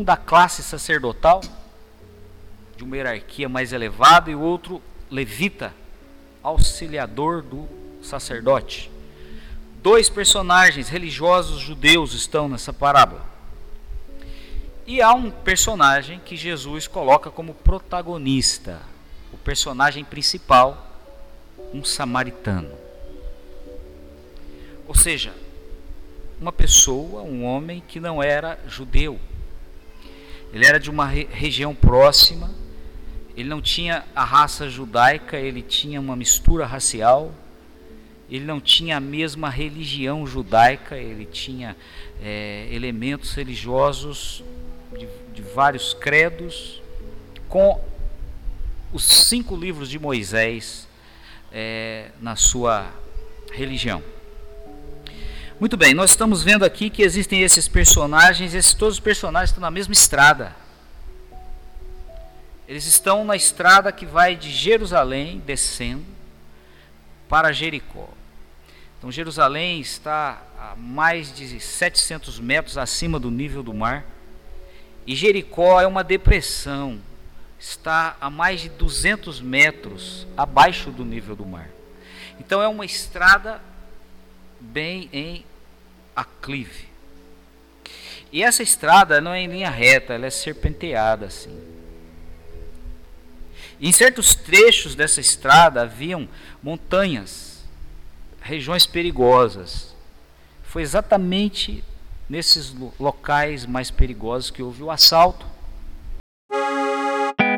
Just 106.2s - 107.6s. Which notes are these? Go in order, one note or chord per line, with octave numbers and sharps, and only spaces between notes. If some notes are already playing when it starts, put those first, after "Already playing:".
C#4 G#4
G#3 B3 G5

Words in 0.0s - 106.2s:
da classe sacerdotal, de uma hierarquia mais elevada, e o outro levita, auxiliador do sacerdote. Dois personagens religiosos judeus estão nessa parábola. E há um personagem que Jesus coloca como protagonista, o personagem principal, um samaritano. Ou seja, uma pessoa, um homem que não era judeu. Ele era de uma re região próxima, ele não tinha a raça judaica, ele tinha uma mistura racial, ele não tinha a mesma religião judaica, ele tinha é, elementos religiosos de, de vários credos, com os cinco livros de Moisés é, na sua religião. Muito bem, nós estamos vendo aqui que existem esses personagens, esses todos os personagens estão na mesma estrada. Eles estão na estrada que vai de Jerusalém descendo para Jericó. Então Jerusalém está a mais de 700 metros acima do nível do mar. E Jericó é uma depressão, está a mais de 200 metros abaixo do nível do mar. Então é uma estrada bem em aclive. E essa estrada não é em linha reta, ela é serpenteada assim. Em certos trechos dessa estrada haviam montanhas regiões perigosas. Foi exatamente nesses locais mais perigosos que houve o assalto